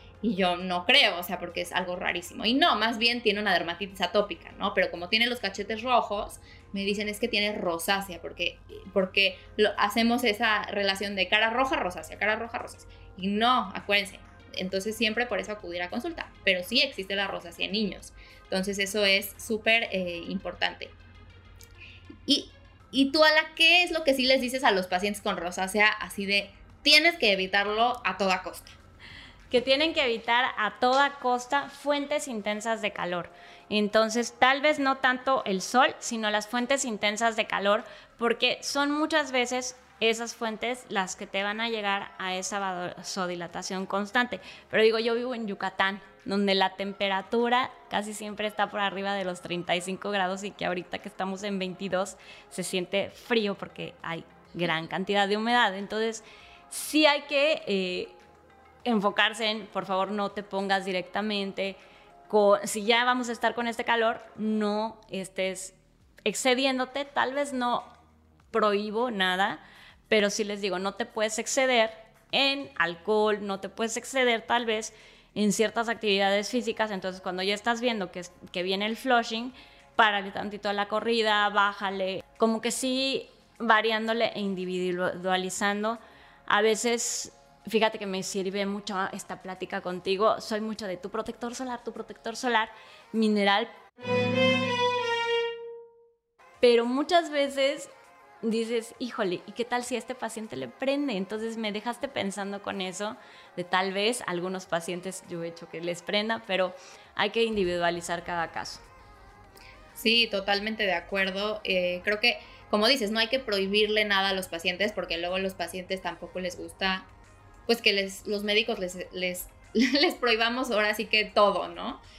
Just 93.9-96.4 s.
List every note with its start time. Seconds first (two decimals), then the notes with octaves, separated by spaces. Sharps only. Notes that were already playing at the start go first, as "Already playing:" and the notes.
94.01 A2 F#3 B3 B4
94.34 C5
94.67 B4
95.00 A#4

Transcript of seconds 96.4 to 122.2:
pero muchas veces dices, híjole, ¿y qué tal si a este paciente le prende? Entonces me dejaste pensando con eso, de tal vez algunos pacientes yo he hecho que les prenda, pero hay que individualizar cada caso. Sí, totalmente de acuerdo. Eh, creo que, como dices, no hay que prohibirle nada a los pacientes porque luego a los pacientes tampoco les gusta, pues que les, los médicos les, les les prohibamos ahora sí que todo, ¿no?